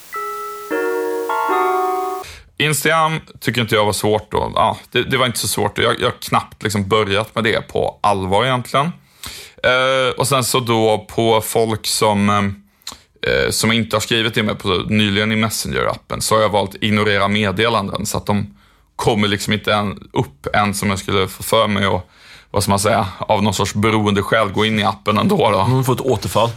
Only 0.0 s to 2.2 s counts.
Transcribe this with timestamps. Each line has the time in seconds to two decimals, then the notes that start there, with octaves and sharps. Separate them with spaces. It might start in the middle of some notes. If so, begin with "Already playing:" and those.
0.13 G#4 E6 B6
0.71 D#4 F#4 A#4 C#5
1.29 E5 A5 A#5 C6 C#6 F6
1.49 D#4 F#4 G4 F#5 C#6 D#6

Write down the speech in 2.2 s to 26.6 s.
Instagram tycker inte jag var svårt då. Ja, det, det var inte så svårt. Jag, jag har knappt liksom börjat med det på allvar egentligen. och sen så då på folk som eh, som inte har skrivit till mig på, nyligen i Messenger-appen så har jag valt ignorera meddelanden så att de kommer liksom inte än, upp än som jag skulle få för mig och vad ska man säga, av någon sorts beroendeskäl gå in i appen ändå. Då. Mm, får ett återfall.